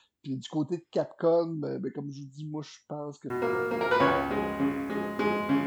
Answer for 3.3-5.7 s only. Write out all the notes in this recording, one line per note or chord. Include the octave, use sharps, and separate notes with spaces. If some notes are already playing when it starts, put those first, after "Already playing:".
Already playing: B2
A#3
A#3
A#4
B4
C#2 C#5
G#3
C#3
G#3
G#3
C#3